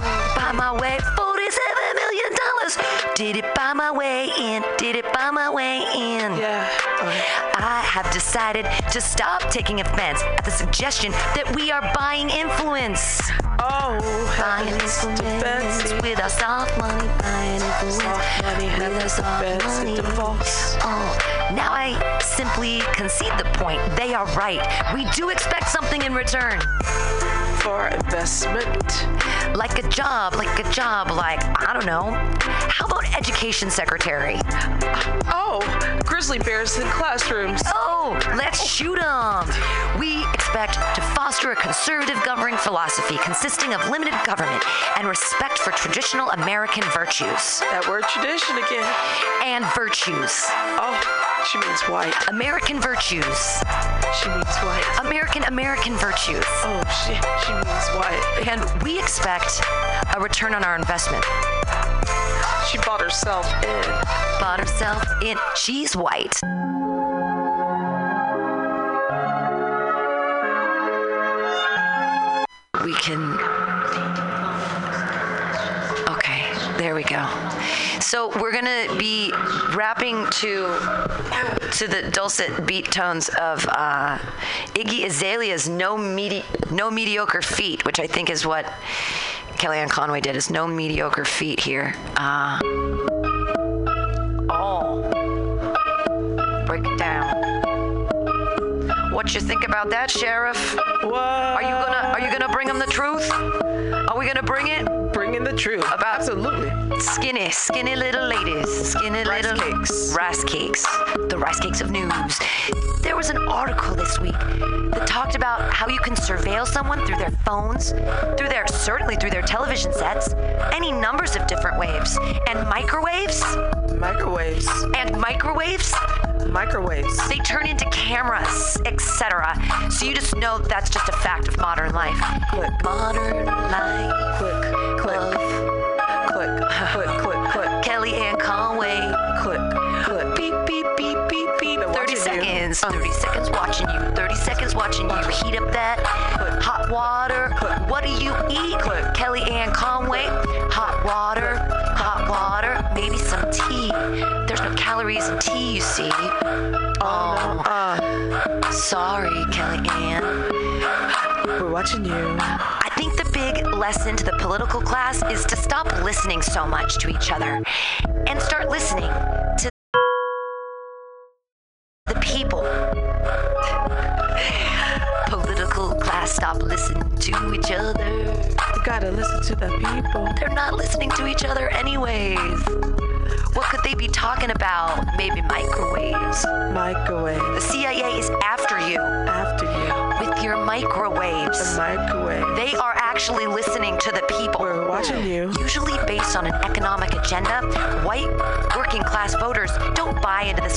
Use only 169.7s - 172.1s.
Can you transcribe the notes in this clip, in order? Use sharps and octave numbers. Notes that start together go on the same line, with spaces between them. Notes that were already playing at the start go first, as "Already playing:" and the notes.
B4 B5 C#6 F6 G#6 G7